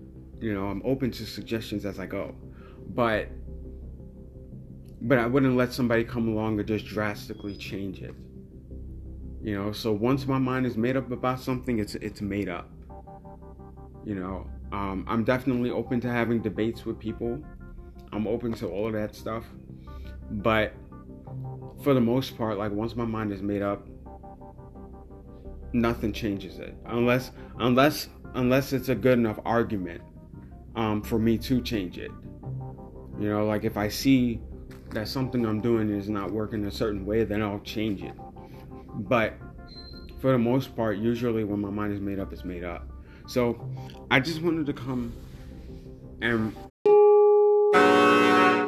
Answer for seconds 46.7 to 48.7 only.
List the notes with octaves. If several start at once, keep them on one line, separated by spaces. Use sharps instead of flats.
G#4
G2 A#2 F#3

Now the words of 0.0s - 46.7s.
You know, I'm open to suggestions as I go, but but I wouldn't let somebody come along and just drastically change it. You know, so once my mind is made up about something, it's it's made up. You know, um, I'm definitely open to having debates with people. I'm open to all of that stuff. But for the most part, like once my mind is made up, nothing changes it. Unless unless unless it's a good enough argument um, for me to change it. You know, like if I see that something I'm doing is not working a certain way, then I'll change it. But for the most part, usually when my mind is made up, it's made up. So I just wanted to come and